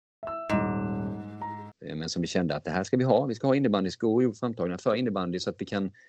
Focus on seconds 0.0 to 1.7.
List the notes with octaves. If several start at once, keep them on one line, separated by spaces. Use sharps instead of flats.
E5 E6
D#1 G#2 D6 E7
A#5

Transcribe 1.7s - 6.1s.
Eh, men som vi kände att det här ska vi ha. Vi ska ha innebandyskor framtagna för innebandy så att vi kan